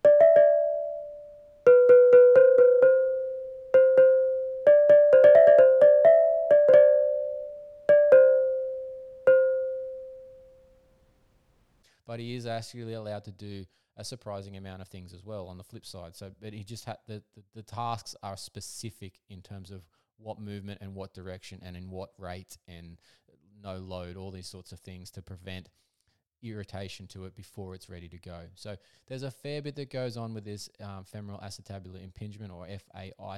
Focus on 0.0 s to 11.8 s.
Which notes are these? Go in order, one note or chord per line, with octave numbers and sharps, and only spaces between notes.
D5
E5
D5
B4
B4
B4
C5
B4
C5
C5
C5
D5
D5
C5
D5
E5
D5
C5
D5
E5
D5
C5
D5
D5
C5
C5